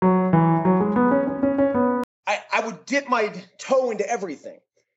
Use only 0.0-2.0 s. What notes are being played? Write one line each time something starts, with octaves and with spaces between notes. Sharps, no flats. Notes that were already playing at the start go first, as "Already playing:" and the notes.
F#3
E3
F#3
G#3
B3
C#4
C#4
C#4
C#4
B3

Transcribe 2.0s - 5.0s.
I, I would dip my toe into everything.